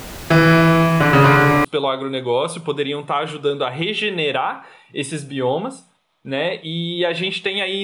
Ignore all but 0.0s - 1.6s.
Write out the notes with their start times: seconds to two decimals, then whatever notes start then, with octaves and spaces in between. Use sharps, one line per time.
0.30 E3
1.00 D3
1.13 C#3
1.24 D3